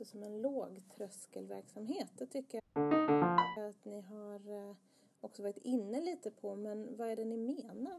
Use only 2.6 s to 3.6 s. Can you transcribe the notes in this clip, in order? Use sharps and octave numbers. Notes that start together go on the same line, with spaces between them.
D3
D#4
D3
F3
B5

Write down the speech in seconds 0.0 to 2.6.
som en lågtröskelverksamhet. Det tycker